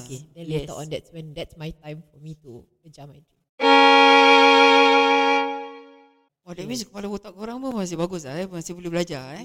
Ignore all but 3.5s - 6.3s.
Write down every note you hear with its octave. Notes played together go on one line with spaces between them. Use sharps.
C#4 A#4